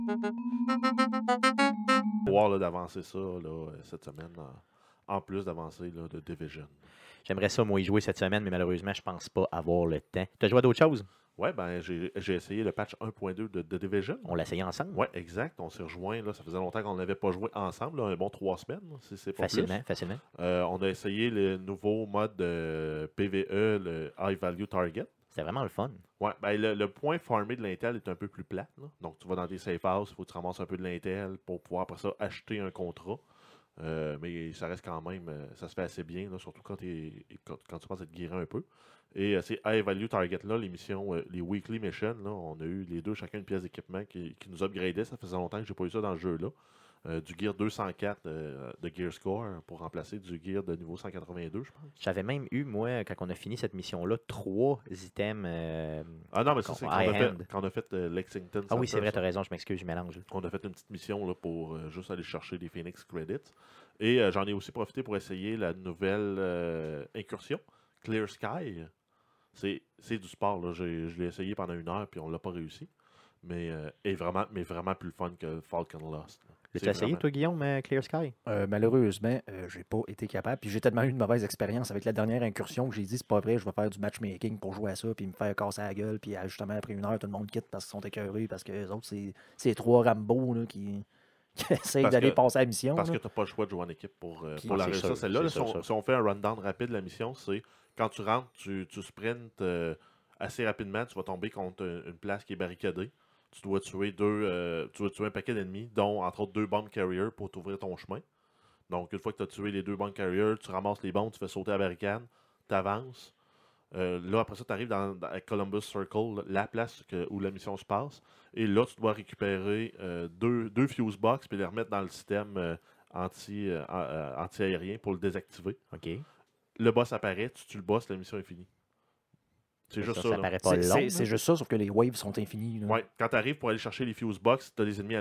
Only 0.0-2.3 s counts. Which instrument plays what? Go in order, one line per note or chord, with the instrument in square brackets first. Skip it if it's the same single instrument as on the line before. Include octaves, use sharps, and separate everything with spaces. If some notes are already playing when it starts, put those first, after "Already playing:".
Already playing: [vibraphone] A#3
[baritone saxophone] G#3
G#3
[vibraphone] B3
A#3
[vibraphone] A#3 [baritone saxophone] C4
[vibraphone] A3 [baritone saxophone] C4
[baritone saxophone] C4
C4
B3
C4
[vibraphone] G#3 [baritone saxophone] C#4
[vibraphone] G#3
[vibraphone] G#3 [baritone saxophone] C4
[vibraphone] A3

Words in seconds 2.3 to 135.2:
devoir d'avancer ça cette semaine, en, plus d'avancer de Division. J'aimerais ça, moi, y jouer cette semaine, mais malheureusement, je pense pas avoir le temps. Tu as joué à d'autres choses? Ouais, ben j'ai j'ai essayé le patch 1.2 de, de Division. On l'a essayé ensemble? Ouais, exact. On s'est rejoints. Là, ça faisait longtemps qu'on n'avait pas joué ensemble. là, un bon trois semaines, si c'est pas Facilement, plus. facilement. Euh, on a essayé le nouveau mode de PVE, le High Value Target. C'était vraiment le fun. Ouais, ben le, le point farmé de l'Intel est un peu plus plat. Donc, tu vas dans des safe houses, il faut que tu ramasses un peu de l'Intel pour pouvoir après ça acheter un contrat. Euh, mais ça reste quand même, euh, ça se fait assez bien, là, surtout quand, tu penses être guéri un peu. Et euh, ces High Value Target là, les missions, euh, les Weekly Missions, on a eu les deux chacun une pièce d'équipement qui, qui nous upgradait. Ça faisait longtemps que j'ai pas eu ça dans le jeu-là. Euh, du Gear 204 euh, de Gear Score pour remplacer du Gear de niveau 182, je pense. J'avais même eu, moi, quand on a fini cette mission-là, trois items. euh, Ah non, mais ça, c'est quand, on a high fait- hand. quand on a fait Lexington. Ah oui, c'est vrai, tu as raison, je m'excuse, je mélange. On a fait une petite mission là, pour juste aller chercher des Phoenix Credits. Et j'en ai aussi profité pour essayer la nouvelle incursion, Clear Sky. C'est du sport. Là. Je l'ai essayé pendant une heure puis on l'a pas réussi. Mais, est vraiment, mais vraiment plus le fun que Falcon Lost. là. L'as-tu essayé, vraiment- toi, Guillaume, euh, Clear Sky? Euh, malheureusement, euh, j'ai pas été capable. Puis j'ai tellement eu une mauvaise expérience avec la dernière incursion que j'ai dit c'est pas vrai, je vais faire du matchmaking pour jouer à ça, puis me faire casser la gueule. Puis justement, après une heure, tout le monde quitte parce qu'ils sont écœurés, parce que les autres, c'est c'est trois Rambo là, qui, qui essayent d'aller passer à la mission. Parce là. que tu n'as pas le choix de jouer en équipe pour, euh, Puis- pour la réussir. Celle-là, là, si, on, sûr. si on fait un rundown rapide de la mission, c'est quand tu rentres, tu, tu sprints euh, assez rapidement, tu vas tomber contre une place qui est barricadée. Tu dois tuer deux, euh, tu dois tuer un paquet d'ennemis, dont entre autres deux bomb carriers pour t'ouvrir ton chemin. Donc, une fois que tu as tué les deux bomb carriers, tu ramasses les bombes, tu fais sauter la barricade, tu avances. là, après ça, tu arrives dans, dans Columbus Circle, la place que- où la mission se passe. Et là, tu dois récupérer euh, deux, deux fuse box puis les remettre dans le système euh, anti, euh, euh, anti-aérien pour le désactiver. OK. Le boss apparaît, tu tues le boss, la mission est finie. C'est juste ça. ça là. paraît pas C'est- juste ça, sauf que les waves sont infinis. là. Ouais, quand tu arrives pour aller chercher les fuse box, tu as des ennemis à